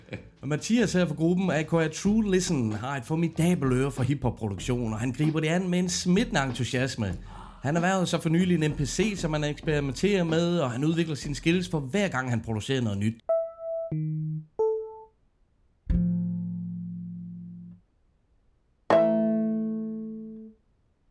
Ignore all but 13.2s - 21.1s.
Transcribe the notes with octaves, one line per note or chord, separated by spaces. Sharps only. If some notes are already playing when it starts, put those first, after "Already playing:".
E5
D#3
A4
A2 F3
E3 A3 A#4 E5